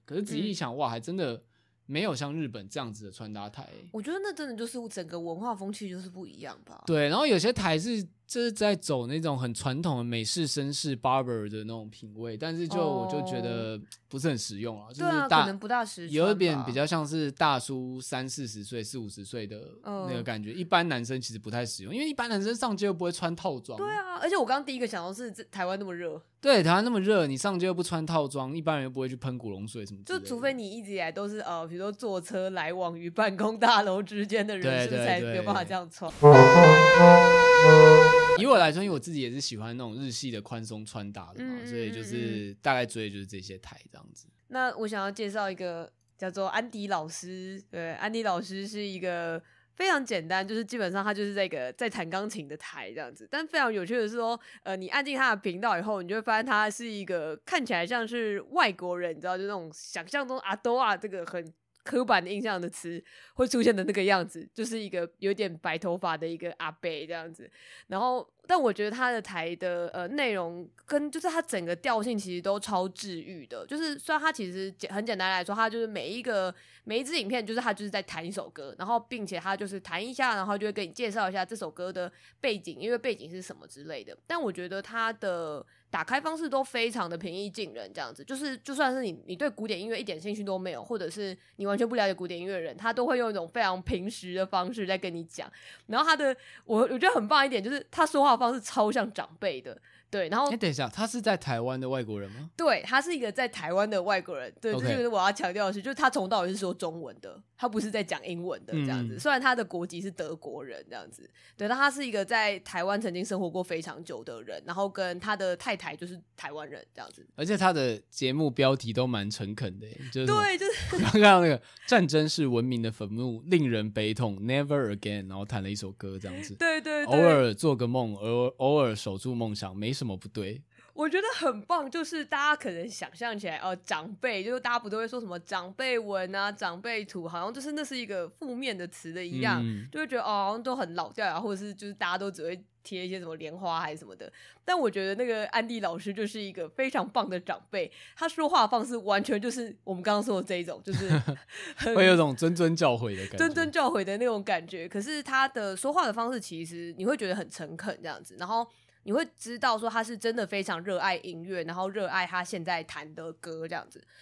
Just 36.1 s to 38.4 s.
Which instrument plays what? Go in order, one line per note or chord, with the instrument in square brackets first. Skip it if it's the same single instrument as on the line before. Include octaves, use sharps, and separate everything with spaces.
[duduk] D3
[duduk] C3 [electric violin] B4
[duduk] F3
[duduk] D#3 [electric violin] C5
[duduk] F3 [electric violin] B4
[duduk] D#3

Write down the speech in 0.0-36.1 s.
可是仔细一想，嗯、哇，还真的。没有像日本这样子的穿搭台，我觉得那真的就是整个文化风气就是不一样吧。对，然后有些台是就是在走那种很传统的美式绅士 barber 的那种品味，但是就、哦、我就觉得不是很实用啊，就是大可能不大实，有一点比较像是大叔三四十岁、四五十岁的那个感觉，嗯、一般男生其实不太实用，因为一般男生上街又不会穿套装。对啊，而且我刚刚第一个想到是台湾那么热。对，台湾那么热，你上街又不穿套装，一般人又不会去喷古龙水什么。就除非你一直以来都是呃，比如说坐车来往于办公大楼之间的人，是不是才没有办法这样穿？